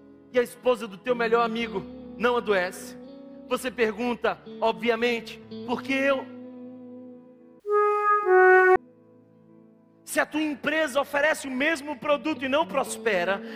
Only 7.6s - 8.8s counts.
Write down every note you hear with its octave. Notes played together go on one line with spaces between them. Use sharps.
G#4
F#4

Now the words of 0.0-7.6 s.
e a esposa do teu melhor amigo não adoece, você pergunta, obviamente, por que eu?